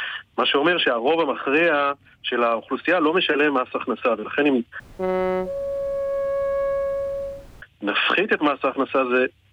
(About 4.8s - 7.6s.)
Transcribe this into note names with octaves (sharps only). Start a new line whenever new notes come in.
F#3
C#5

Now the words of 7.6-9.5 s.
נפחית את מס ההכנסה זה